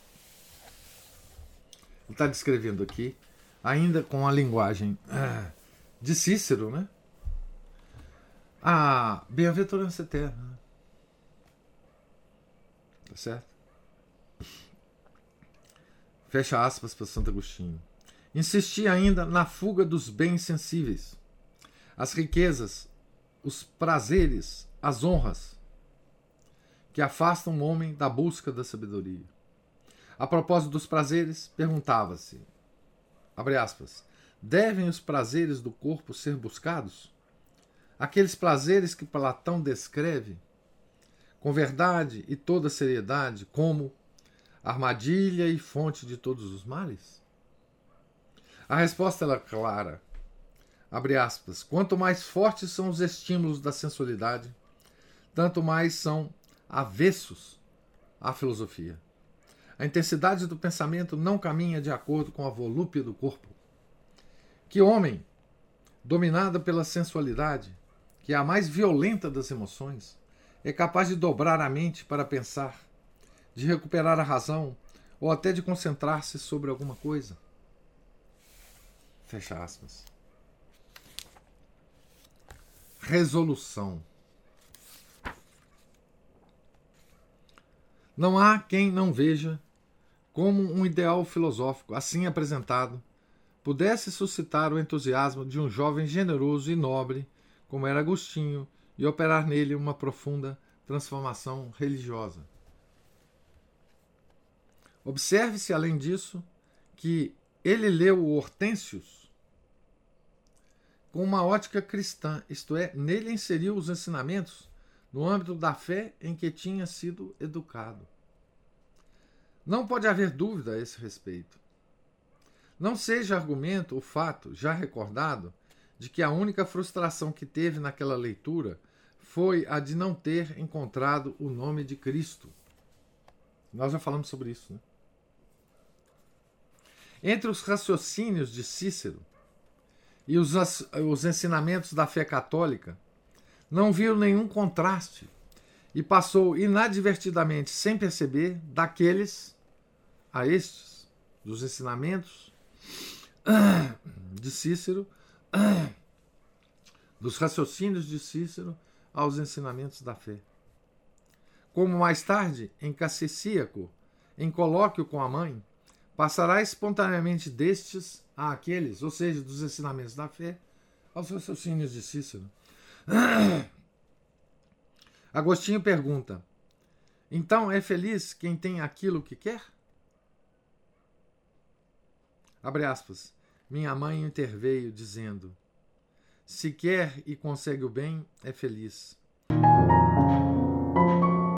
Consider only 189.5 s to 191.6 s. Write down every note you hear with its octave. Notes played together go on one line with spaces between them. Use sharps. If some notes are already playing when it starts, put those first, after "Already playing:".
Already playing: A#2 D#3
G#5
F2
A#5
C#3
B3
F3 B5
C#6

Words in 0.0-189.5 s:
Ele está descrevendo aqui, ainda com a linguagem ah, de Cícero, né? A bem-aventurança eterna. Tá certo? Fecha aspas para Santo Agostinho. Insistia ainda na fuga dos bens sensíveis, as riquezas, os prazeres, as honras, que afastam o homem da busca da sabedoria. A propósito dos prazeres, perguntava-se: aspas, devem os prazeres do corpo ser buscados? Aqueles prazeres que Platão descreve com verdade e toda seriedade como armadilha e fonte de todos os males? A resposta é clara. Abre aspas. Quanto mais fortes são os estímulos da sensualidade, tanto mais são avessos à filosofia. A intensidade do pensamento não caminha de acordo com a volúpia do corpo. Que homem, dominado pela sensualidade, que é a mais violenta das emoções, é capaz de dobrar a mente para pensar, de recuperar a razão ou até de concentrar-se sobre alguma coisa? Fecha aspas. Resolução. Não há quem não veja como um ideal filosófico, assim apresentado, pudesse suscitar o entusiasmo de um jovem generoso e nobre, como era Agostinho, e operar nele uma profunda transformação religiosa. Observe-se, além disso, que ele leu o Hortêncios com uma ótica cristã, isto é, nele inseriu os ensinamentos no âmbito da fé em que tinha sido educado. Não pode haver dúvida a esse respeito. Não seja argumento o fato, já recordado, de que a única frustração que teve naquela leitura foi a de não ter encontrado o nome de Cristo. Nós já falamos sobre isso. Né? Entre os raciocínios de Cícero e os, os ensinamentos da fé católica, não viu nenhum contraste e passou inadvertidamente, sem perceber, daqueles a estes, dos ensinamentos de Cícero, dos raciocínios de Cícero aos ensinamentos da fé. Como mais tarde, em Cassicíaco, em colóquio com a mãe, passará espontaneamente destes a aqueles, ou seja, dos ensinamentos da fé, aos raciocínios de Cícero. Agostinho pergunta: Então é feliz quem tem aquilo que quer? Abre aspas. Minha mãe interveio, dizendo: Se quer e consegue o bem, é feliz.